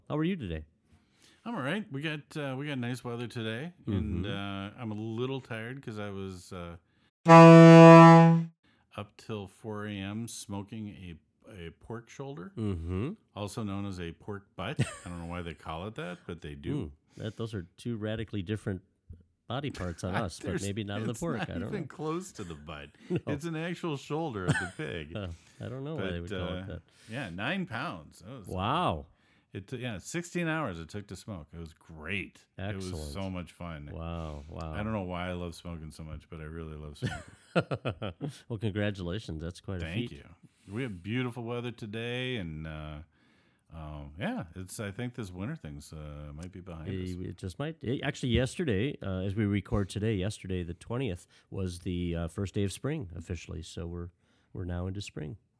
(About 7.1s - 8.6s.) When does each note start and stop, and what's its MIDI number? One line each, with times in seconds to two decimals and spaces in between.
7.28 8.40 52